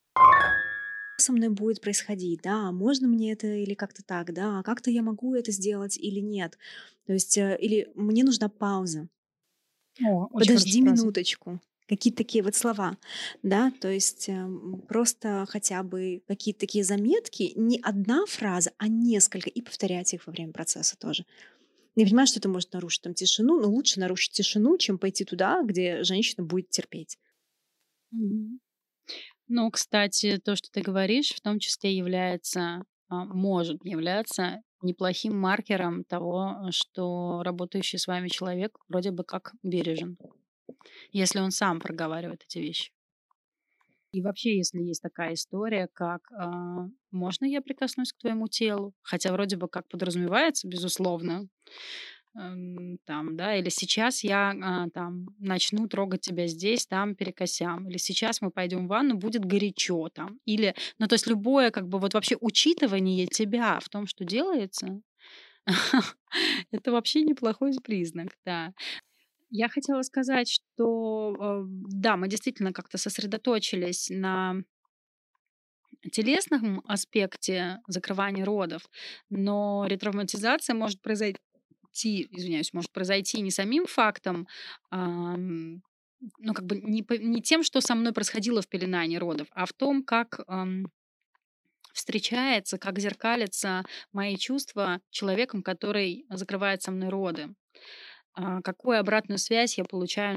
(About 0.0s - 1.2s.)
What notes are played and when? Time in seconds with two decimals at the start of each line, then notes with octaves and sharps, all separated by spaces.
0.16 C6
0.24 C#6
0.32 A6
0.40 G#6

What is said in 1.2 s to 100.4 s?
со мной будет происходить, да, а можно мне это или как-то так, да, а как-то я могу это сделать или нет, то есть, э, или мне нужна пауза, О, подожди минуточку, какие-то такие вот слова, да, то есть эм, просто хотя бы какие-то такие заметки, не одна фраза, а несколько, и повторять их во время процесса тоже. Я понимаю, что это может нарушить там тишину, но лучше нарушить тишину, чем пойти туда, где женщина будет терпеть. Ну, кстати, то, что ты говоришь, в том числе является, а, может являться неплохим маркером того, что работающий с вами человек вроде бы как бережен, если он сам проговаривает эти вещи. И вообще, если есть такая история, как а, «можно я прикоснусь к твоему телу?» Хотя вроде бы как подразумевается, безусловно, эм, там, да, или сейчас я а, там начну трогать тебя здесь, там, перекосям, или сейчас мы пойдем в ванну, будет горячо там, или, ну, то есть любое, как бы, вот вообще учитывание тебя в том, что делается, это вообще неплохой признак, да. Я хотела сказать, что, э, да, мы действительно как-то сосредоточились на телесном аспекте закрывания родов, но ретравматизация может произойти, извиняюсь, может произойти не самим фактом, ам, ну, как бы не, не тем, что со мной происходило в пеленании родов, а в том, как ам, встречается, как зеркалятся мои чувства человеком, который закрывает со мной роды. а, какую обратную связь я получаю